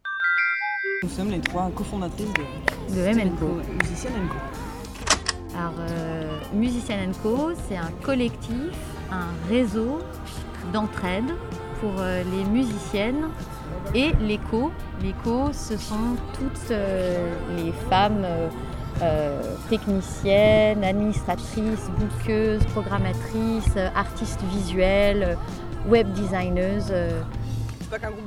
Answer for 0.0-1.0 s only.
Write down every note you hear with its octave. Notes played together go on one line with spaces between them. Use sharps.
D6 G6
F6 G6 B6
G6 C7 D7
G#5
G4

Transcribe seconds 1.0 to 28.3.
nous sommes les trois cofondatrices de de MNCO. Musicienne Co. Alors euh, Musicienne Co, c'est un collectif, un réseau d'entraide pour euh, les musiciennes et l'écho. L'écho, ce sont toutes euh, les femmes euh, euh, techniciennes, administratrices, bouqueuses, programmatrices, artistes visuelles, web designers. euh. C'est pas qu'un groupe